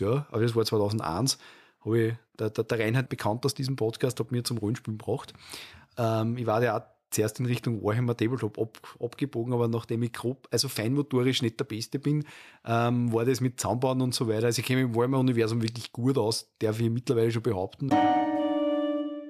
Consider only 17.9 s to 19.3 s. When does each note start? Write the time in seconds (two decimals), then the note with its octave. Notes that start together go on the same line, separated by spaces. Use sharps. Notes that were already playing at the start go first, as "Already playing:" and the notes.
17.91 D4 D#4 F#5
18.35 D5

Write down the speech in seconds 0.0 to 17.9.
ja. Aber das war 2001. Habe ich, der, der, der Reinhard bekannt aus diesem Podcast, hat mir zum Rollenspielen gebracht. Ähm, ich war ja zuerst in Richtung Warhammer Tabletop ab, abgebogen, aber nachdem ich grob, also feinmotorisch nicht der Beste bin, ähm, war das mit Zahnbauen und so weiter. Also ich kenne mich im Warhammer-Universum wirklich gut aus, darf ich mittlerweile schon behaupten.